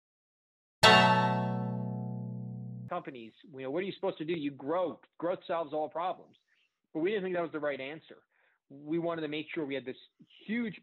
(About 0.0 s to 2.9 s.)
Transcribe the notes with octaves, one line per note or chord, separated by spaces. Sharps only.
B2 F#3 A3 E5 A5 A#5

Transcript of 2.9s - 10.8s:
companies, you know, what are you supposed to do? You grow, growth solves all problems. But we didn't think that was the right answer. We wanted to make sure we had this huge